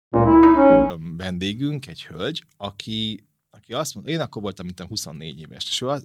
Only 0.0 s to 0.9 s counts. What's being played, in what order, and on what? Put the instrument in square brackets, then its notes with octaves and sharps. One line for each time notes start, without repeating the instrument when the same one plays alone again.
[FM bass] C#2 [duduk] A#2
[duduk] E4
[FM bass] D#4
[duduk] C#4
[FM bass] A#1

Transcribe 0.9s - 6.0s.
vendégünk, egy hölgy, aki aki azt mondta, én akkor voltam, mint 24 éves, és ő,